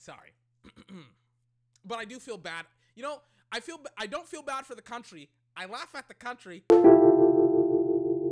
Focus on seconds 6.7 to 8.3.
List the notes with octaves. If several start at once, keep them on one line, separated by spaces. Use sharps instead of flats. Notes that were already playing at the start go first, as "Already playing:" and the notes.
Already playing: F4 A4
E4 G4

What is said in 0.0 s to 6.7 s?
Sorry. but I do feel bad. You know, I feel I don't feel bad for the country. I laugh at the country.